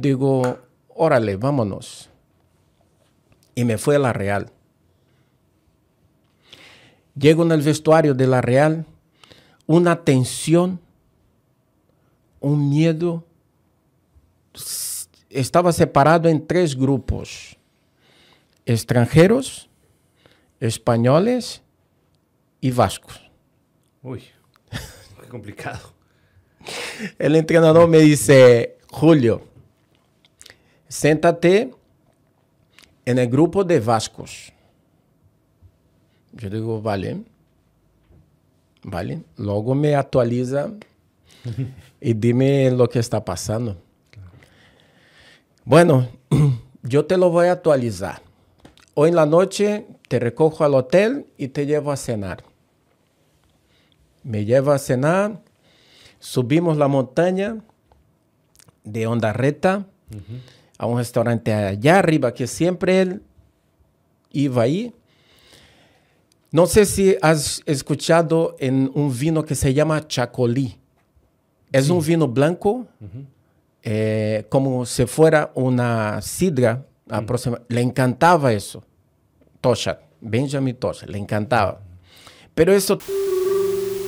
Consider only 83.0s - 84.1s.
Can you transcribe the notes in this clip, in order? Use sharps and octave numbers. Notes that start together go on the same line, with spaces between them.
G4
F#4
A2 F#3 A#3 G4